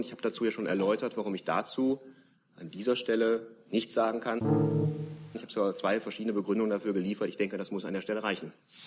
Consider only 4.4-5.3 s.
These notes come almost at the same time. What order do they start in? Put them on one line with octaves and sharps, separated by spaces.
A2 D3 D#3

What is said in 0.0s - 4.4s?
Ich habe dazu ja schon erläutert, warum ich dazu an dieser Stelle nichts sagen kann.